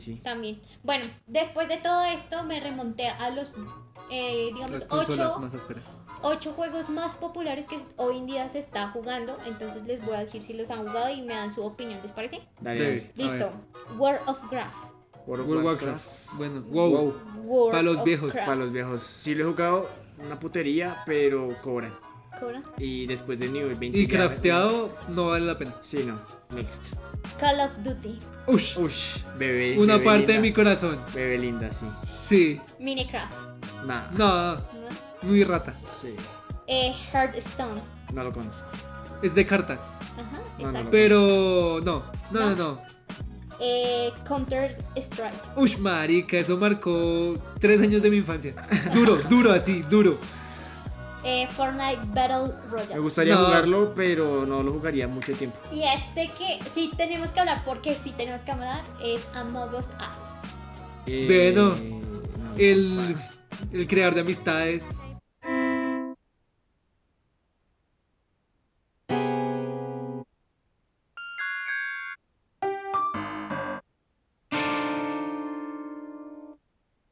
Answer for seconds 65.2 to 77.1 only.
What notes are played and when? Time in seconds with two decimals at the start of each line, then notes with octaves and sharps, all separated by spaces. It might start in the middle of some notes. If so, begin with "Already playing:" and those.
65.44 C4 E4
69.09 C3 B3 G4 G#4 F#5 G#5
71.17 F6 F7
71.38 C#6 F#6 G#6 C7
71.66 G6 G#6 C#7 D7
72.62 G4
72.94 D6
73.14 G#1
73.50 G1
74.52 D4 D#4 F4 A4 C5 D5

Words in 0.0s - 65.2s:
sí. también. Bueno, después de todo esto me remonté a los, eh, digamos, ocho, más ásperas. ocho juegos más populares que hoy en día se está jugando. Entonces les voy a decir si los han jugado y me dan su opinión, ¿les parece? Dale, Listo. World of Graph. World of World of Warcraft. Warcraft. Bueno, wow. Wow. World Para los viejos, Craft. Para los viejos. Sí lo he jugado una putería, pero cobran. ¿Cobra? Y después del nivel 20 Y crafteado no vale la pena. Sí, no. Next. Call of Duty. Ush, Ush, bebé. una bebé parte de mi corazón. Bebé linda, sí. Sí. Minecraft. Nah, No, ¿no? muy rata. sí. Eh, Hearthstone. No lo conozco. Es de cartas. Ajá, No, no, exacto. no. Pero no, no, no, ¿No? Eh, Counter Strike. Ush, marica, eso marcó tres años de mi infancia. Duro, duro así, duro. Eh, Fortnite Battle Me Royale. gustaría No. jugarlo, pero no lo jugaría mucho tiempo. Y este que sí tenemos que hablar, porque sí tenemos que hablar, es Among Us. Eh, Bueno, no. El, el creador de amistades,